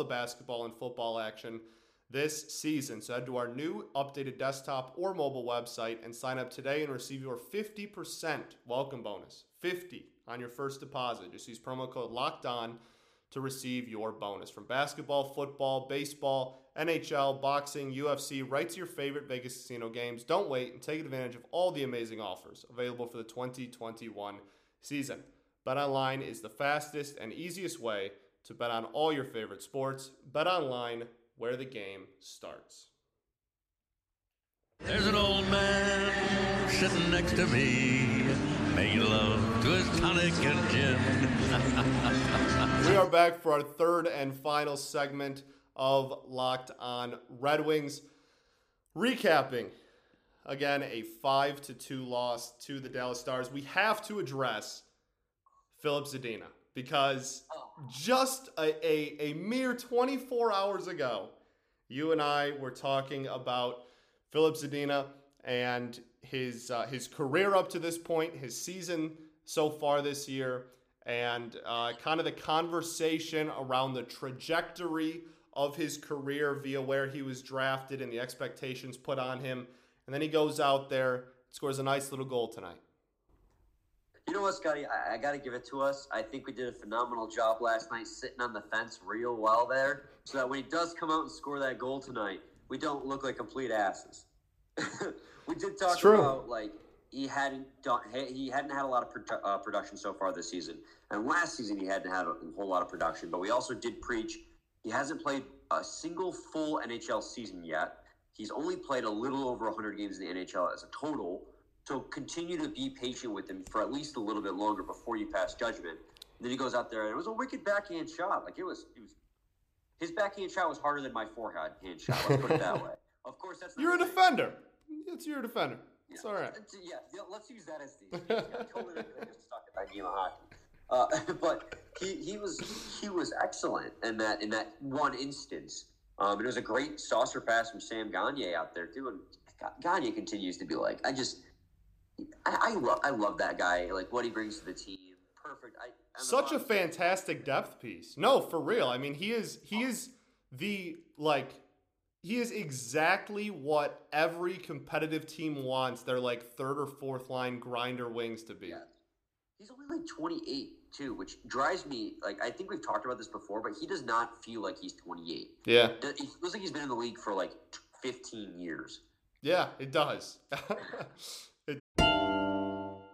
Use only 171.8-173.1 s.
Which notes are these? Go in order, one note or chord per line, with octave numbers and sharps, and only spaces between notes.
G2 D#4 E5 F5 A5 F#7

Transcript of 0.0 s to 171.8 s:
basketball and football action this season. So head to our new updated desktop or mobile website and sign up today and receive your 50% welcome bonus. 50 on your first deposit. Just use promo code locked on to receive your bonus. From basketball, football, baseball, NHL, boxing, UFC, right to your favorite Vegas casino games. Don't wait and take advantage of all the amazing offers available for the 2021 season. BetOnline is the fastest and easiest way to bet on all your favorite sports. BetOnline, where the game starts. There's an old man sitting next to me, making love to his tonic and gin. We are back for our third and final segment of Locked On Red Wings. Recapping again a 5 to 2 loss to the Dallas Stars. We have to address Philip Zadina because just a, a, a mere 24 hours ago, you and I were talking about Philip Zadina and his uh, his career up to this point, his season so far this year, and uh, kind of the conversation around the trajectory of his career via where he was drafted and the expectations put on him. And then he goes out there, scores a nice little goal tonight. You know what, Scotty? I, I got to give it to us. I think we did a phenomenal job last night sitting on the fence real well there so that when he does come out and score that goal tonight, we don't look like complete asses. we did talk about, like, he hadn't done, he he hadn't had a lot of produ- uh, production so far this season, and last season he hadn't had a whole lot of production. But we also did preach he hasn't played a single full NHL season yet. He's only played a little over 100 games in the NHL as a total. So continue to be patient with him for at least a little bit longer before you pass judgment. And then he goes out there and it was a wicked backhand shot. Like it was, it was his backhand shot was harder than my forehand hand shot. Let's put it that way. Of course, that's You're a defender. It's you're a defender. It's yeah. all right. Yeah, yeah, let's use that as the. I totally stuck at that game of hockey. Uh, but he, he was he was excellent in that in that one instance. Um, it was a great saucer pass from Sam Gagne out there too, and Ga- Gagne continues to be like I just I, I love I love that guy like what he brings to the team. Perfect. I, Such a fantastic depth piece. No, for real. I mean, he is he is the like he is exactly what every competitive team wants their like third or fourth line grinder wings to be. Yeah. He's only like 28 too, which drives me like I think we've talked about this before, but he does not feel like he's 28. Yeah. It feels like he's been in the league for like 15 years. Yeah, it does. it